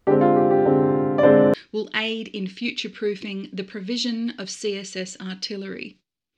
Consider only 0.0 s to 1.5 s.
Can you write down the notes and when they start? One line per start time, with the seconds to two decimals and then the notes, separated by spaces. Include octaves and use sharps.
0.07 D3 G#3 C4 G4
0.21 F4
0.36 G4
0.51 G4
0.66 D3 G#3 C4
1.18 D5
1.23 D3 G#3 C4 C5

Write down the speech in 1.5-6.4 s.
will aid in future proofing the provision of CSS artillery.